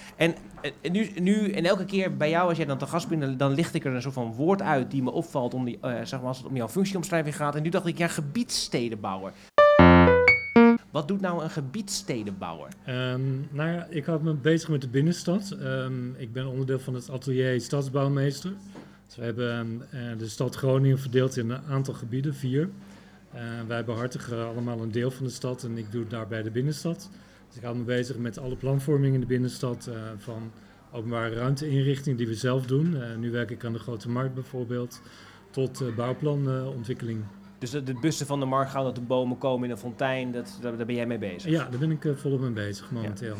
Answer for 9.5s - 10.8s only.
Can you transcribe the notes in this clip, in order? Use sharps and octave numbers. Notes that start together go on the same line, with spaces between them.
D5
F2
B4
C#7
A#3